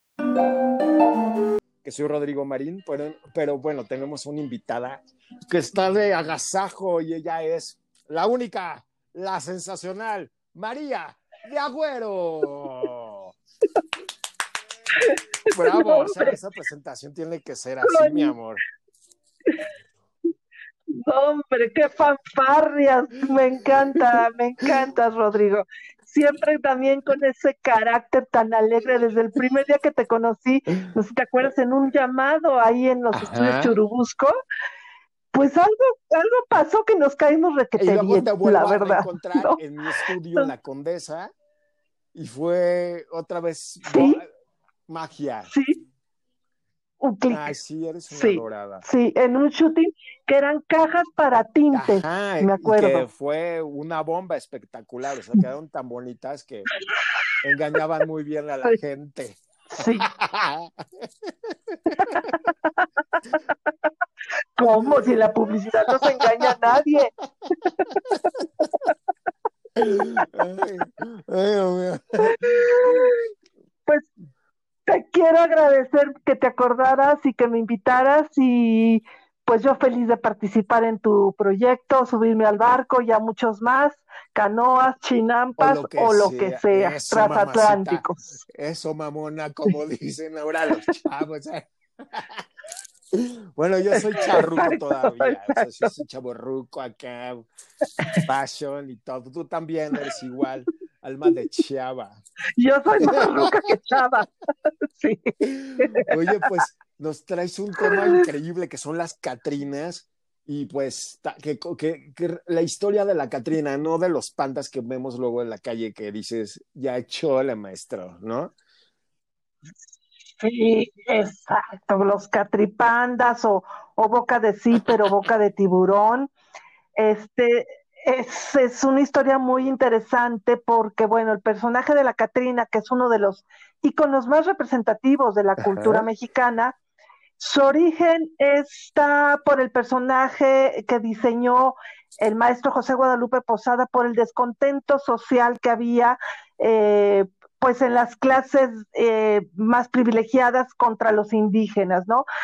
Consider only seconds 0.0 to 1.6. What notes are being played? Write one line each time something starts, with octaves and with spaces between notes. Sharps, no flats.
B3 D4
C5 F5 G5
D#4 D5 G5
A#4 F5 A5
A3
G#4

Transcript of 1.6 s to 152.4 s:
que soy Rodrigo Marín, pero, pero bueno, tenemos una invitada que está de agasajo y ella es la única, la sensacional, María de Agüero. Bravo, o sea, esa presentación tiene que ser así, mi amor. Hombre, qué fanfarrias, me encanta, me encanta, Rodrigo. Siempre también con ese carácter tan alegre desde el primer día que te conocí, no sé si te acuerdas, en un llamado ahí en los estudios Churubusco, pues algo, algo pasó que nos caímos requete bien, la verdad. A encontrar en mi estudio en La Condesa y fue otra vez magia. Sí, un clic. Ay, sí, eres una sí, dorada. Sí, en un shooting que eran cajas para tinte, me acuerdo. que fue una bomba espectacular, o sea, quedaron tan bonitas que engañaban muy bien a la gente. Sí. ¿Cómo? Si la publicidad no se engaña a nadie. Ay, ay, pues te quiero agradecer que te acordaras y que me invitaras y pues yo feliz de participar en tu proyecto, subirme al barco y a muchos más, canoas, chinampas o lo que, sea, transatlánticos. Eso, mamona, como dicen ahora los chavos. Bueno, yo soy charruco todavía, o sea, yo soy chaborruco acá, fashion y todo. Tú también eres igual, alma de chava. Yo soy más ruca que chava. Sí. Oye, pues nos traes un tema increíble que son las Catrinas y pues que, que, que, la historia de la Catrina, no de los pandas que vemos luego en la calle que dices, ya chole maestro, ¿no? Sí, exacto, los catripandas o, o boca de sí, pero boca de tiburón. Este, es, es, una historia muy interesante porque, bueno, el personaje de la Catrina, que es uno de los íconos más representativos de la cultura mexicana, su origen está por el personaje que diseñó el maestro José Guadalupe Posada por el descontento social que había eh, pues en las clases eh, más privilegiadas contra los indígenas, ¿no?